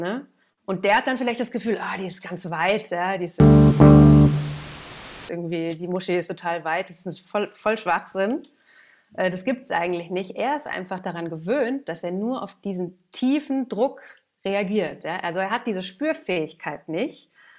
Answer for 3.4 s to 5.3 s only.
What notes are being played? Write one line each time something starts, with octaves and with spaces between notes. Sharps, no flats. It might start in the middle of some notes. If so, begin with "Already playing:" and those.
Already playing: D2 D3 G3
D2 D3 G3